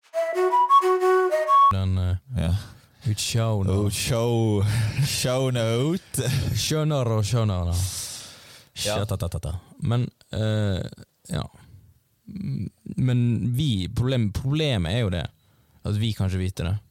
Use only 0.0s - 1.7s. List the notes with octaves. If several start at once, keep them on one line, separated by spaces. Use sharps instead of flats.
E5
F#4
B5
C#6
F#4
F#4
D#5
C#6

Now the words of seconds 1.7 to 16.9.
den eh, Ja. utsjånad Oh, show, show note! Skjønner og skjønner. Ja. Men eh, ja. Men vi problem, Problemet er jo det, at vi kan ikke vite det.